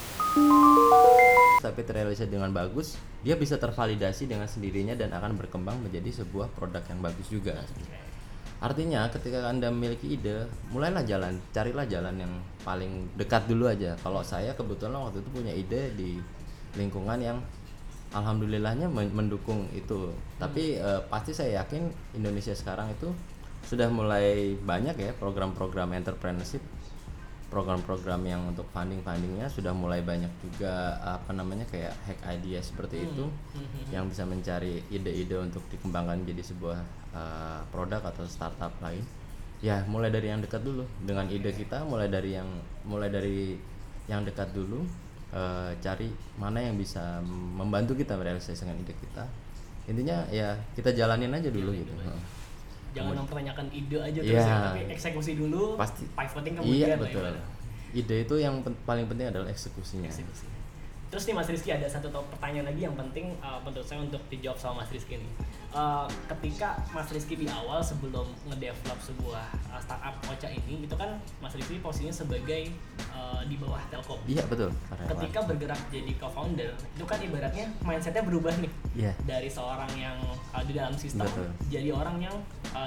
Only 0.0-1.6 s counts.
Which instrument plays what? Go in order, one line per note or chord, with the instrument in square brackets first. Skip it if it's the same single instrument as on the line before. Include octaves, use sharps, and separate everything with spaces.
[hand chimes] D#6
D4
C6
D6
A#4
F#5
B4
C7
B5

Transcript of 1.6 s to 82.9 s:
tapi terrealisasi dengan bagus, dia bisa tervalidasi dengan sendirinya dan akan berkembang menjadi sebuah produk yang bagus juga. Artinya ketika Anda memiliki ide, mulailah jalan, carilah jalan yang paling dekat dulu aja. Kalau saya kebetulan waktu itu punya ide di lingkungan yang alhamdulillahnya men- mendukung itu. Tapi eh, pasti saya yakin Indonesia sekarang itu sudah mulai banyak ya program-program entrepreneurship. Program-program yang untuk funding-fundingnya sudah mulai banyak juga apa namanya kayak hack idea seperti itu yang bisa mencari ide-ide untuk dikembangkan jadi sebuah uh, produk atau startup lain. Ya, mulai dari yang dekat dulu. Dengan ide kita, mulai dari yang mulai dari yang dekat dulu uh, cari mana yang bisa membantu kita merealisasikan ide kita. Intinya ya kita jalanin aja dulu gitu. Heeh. jangan mempertanyakan ide aja terus Iya. ya, tapi eksekusi dulu Pasti. pivoting Iya kemudian lah betul. ibaratnya. Ide itu yang pen- paling penting adalah eksekusinya. eksekusi. Terus nih Mas Rizky ada satu pertanyaan lagi yang penting uh, menurut saya untuk dijawab sama Mas Rizky nih. Uh, ketika Mas Rizky di awal sebelum ngedevelop sebuah uh, startup Ocha ini, itu kan Mas Rizky posisinya sebagai uh, di bawah Telkom. Iya betul. Ketika bergerak jadi co-founder, itu kan ibaratnya mindsetnya berubah nih Iya. dari seorang yang uh, di dalam sistem Betul. jadi orang yang uh,